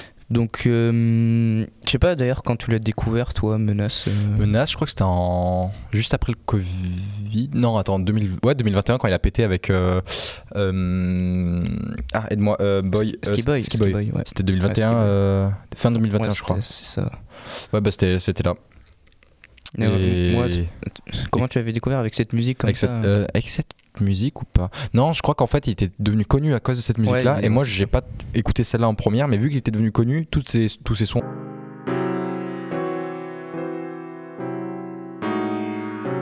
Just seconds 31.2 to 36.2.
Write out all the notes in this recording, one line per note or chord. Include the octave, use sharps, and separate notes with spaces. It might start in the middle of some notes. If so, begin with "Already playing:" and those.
Already playing: C3 D#3 G#3 C4
C3 F#3 C4 E4 G#4
E3 C4 F#4 C#5
E3 C4 F#4 C5
C3 F#3 C4 E4
A2 G#3 D#4 F#4
C3 F#3 C#4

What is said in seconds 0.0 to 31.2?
Donc euh, je sais pas d'ailleurs quand tu l'as découvert toi Menace. euh, Menace, je crois que c'était en juste après le Covid. Non, attends, 2000... ouais, 2021 quand il a pété avec euh, euh, ah aide-moi euh, Boy Ski- euh, Boy, Ski Ski Boy. Boy, ouais. C'était 2021 Ouais, Ski Boy. euh, fin 2021 ouais, je crois. C'est ça. Ouais bah c'était c'était là. Euh, Et- moi, comment tu avais découvert avec cette musique comme avec, ça cette, euh, avec cette musique ou pas? Non, je crois qu'en fait il était devenu connu à cause de cette musique-là. Ouais, et moi j'ai pas écouté celle-là en première, mais vu qu'il était devenu connu, toutes ces, tous ses sons